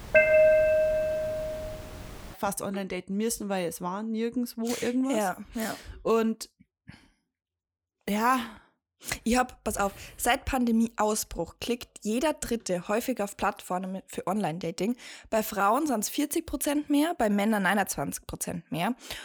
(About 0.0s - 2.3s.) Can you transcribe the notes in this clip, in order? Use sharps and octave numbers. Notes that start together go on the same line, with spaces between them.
D#5 G6 C7 E7